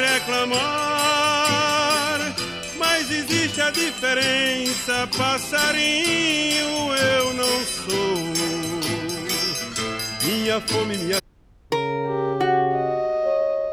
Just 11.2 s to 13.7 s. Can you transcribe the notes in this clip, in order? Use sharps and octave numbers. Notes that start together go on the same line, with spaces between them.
C#3 A#4
G4
F#4
D#5
C#5